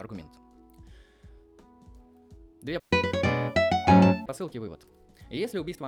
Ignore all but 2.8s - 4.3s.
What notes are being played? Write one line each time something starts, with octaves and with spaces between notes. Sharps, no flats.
B4
B4
C#5
B2 G#3 B3 D4 D5
E5
F#5
G#2 F#3 A3 C#4 G#5
A5